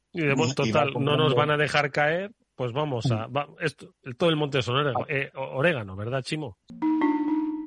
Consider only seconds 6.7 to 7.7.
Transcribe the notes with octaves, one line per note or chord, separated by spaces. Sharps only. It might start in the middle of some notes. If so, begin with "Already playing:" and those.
Already playing: F3 A#3
D#4
D4 F4
D#4